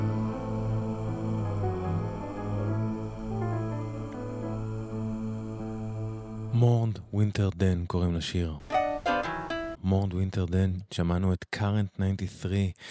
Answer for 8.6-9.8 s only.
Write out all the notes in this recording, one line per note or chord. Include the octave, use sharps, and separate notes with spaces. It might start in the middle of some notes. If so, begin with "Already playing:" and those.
D4 D#5 F#5
B3 D4 G4 B4 C5 F5
D#3 E3 F#3
E4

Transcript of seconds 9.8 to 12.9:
מורנד ווינטרדן, שמענו את קארנט 93,